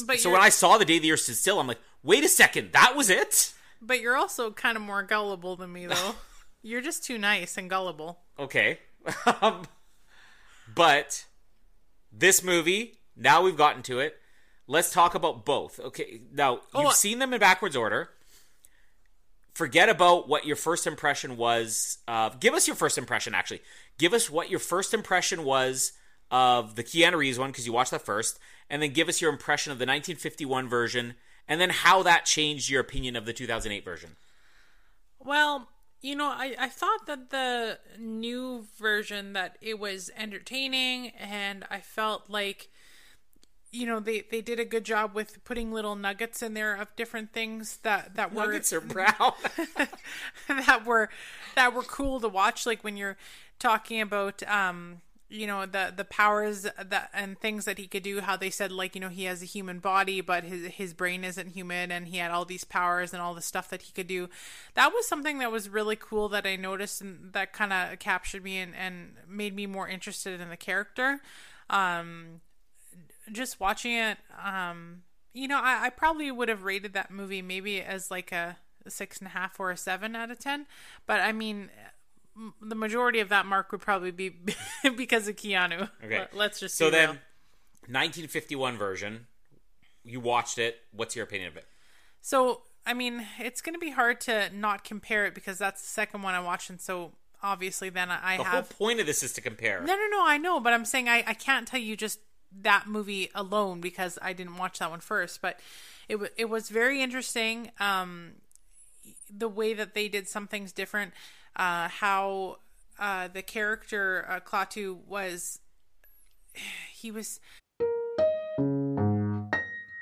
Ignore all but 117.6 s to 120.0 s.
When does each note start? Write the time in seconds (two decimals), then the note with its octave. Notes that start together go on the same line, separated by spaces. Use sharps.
117.80 A#4
118.18 D#5
118.58 C#3
118.97 G#2
119.53 A#6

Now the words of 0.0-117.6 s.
but so when I saw the day the Earth stood still, I'm like, wait a second, that was it? But you're also kind of more gullible than me, though. you're just too nice and gullible. Okay, um, but this movie now we've gotten to it. Let's talk about both. Okay, now you've Oh, seen them in backwards order. Forget about what your first impression was. Of, give us your first impression. Actually, give us what your first impression was of the Keanu Reeves one because you watched that first, and then give us your impression of the 1951 version, and then how that changed your opinion of the 2008 version. Well, you know, I, I thought that the new version that it was entertaining, and I felt like, you know, they, they did a good job with putting little nuggets in there of different things that that were Nuggets are brown. that were that were cool to watch like when you're talking about um you know the the powers that and things that he could do how they said like you know he has a human body but his his brain isn't human and he had all these powers and all the stuff that he could do. That was something that was really cool that i noticed and that kind of captured me and and made me more interested in the character. Um just watching it um you know i, I probably would have rated that movie maybe as like a, six and a half or a seven out of ten but i mean the majority of that mark would probably be because of keanu Okay. Let- let's just so then real. 1951 version. You watched it. What's your opinion of it? so i mean it's going to be hard to not compare it because that's the second one i watched and so obviously then i, The have whole point of this is to compare. No, no, no. I know, but I'm saying I, I can't tell you just that movie alone because I didn't watch that one first. But it it was very interesting. Um, the way that they did some things different. Uh, how uh, the character uh, Klaatu was he was